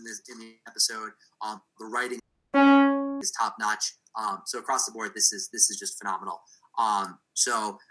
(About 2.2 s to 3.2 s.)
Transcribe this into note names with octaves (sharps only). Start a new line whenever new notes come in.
C#4